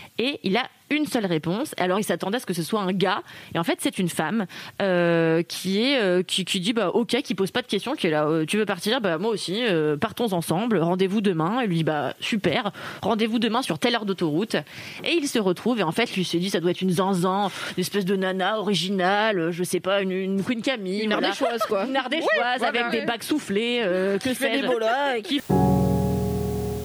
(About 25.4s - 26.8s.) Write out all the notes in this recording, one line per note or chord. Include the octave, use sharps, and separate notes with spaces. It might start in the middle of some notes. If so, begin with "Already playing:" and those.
D#1 C#3 F#3 F#4 A#4 G#5